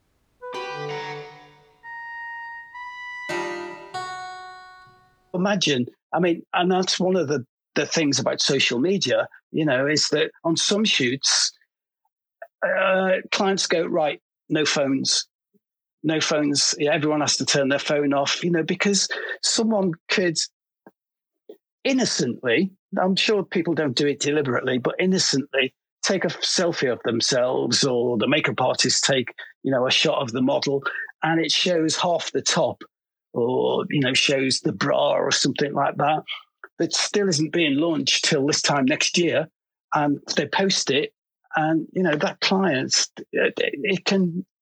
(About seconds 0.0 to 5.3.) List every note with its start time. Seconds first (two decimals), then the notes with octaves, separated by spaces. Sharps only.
0.42 B4
0.54 F#4 G4 B4
0.69 D3
0.90 F#5 A#5
1.07 D3
1.84 A#5
2.74 B5
3.29 G3 D4 D#4 F4
3.94 F#4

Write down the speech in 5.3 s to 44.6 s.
imagine? I mean, and that's one of the the things about social media. You know, is that on some shoots, uh, clients go right, no phones, no phones. Everyone has to turn their phone off. You know, because someone could innocently. I'm sure people don't do it deliberately, but innocently take a selfie of themselves or the makeup artist take, you know, a shot of the model and it shows half the top or, you know, shows the bra or something like that. That still isn't being launched till this time next year. And they post it and, you know, that client, it can,